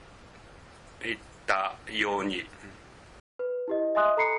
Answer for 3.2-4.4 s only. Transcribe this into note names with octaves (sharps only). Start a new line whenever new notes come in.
B4
E4 G4 D#5
D#5 E5 G#5 C6 D#6 F#6
A4 A#5 B5 C7 C#7